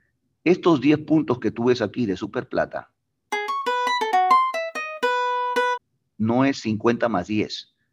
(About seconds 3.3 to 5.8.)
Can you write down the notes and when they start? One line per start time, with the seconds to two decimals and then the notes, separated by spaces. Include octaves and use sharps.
3.32 G#4
3.48 C#6
3.66 B4
3.87 B5
4.01 A4
4.13 F#4
4.31 C6
4.54 E5
4.75 D#5
5.03 B4
5.56 B4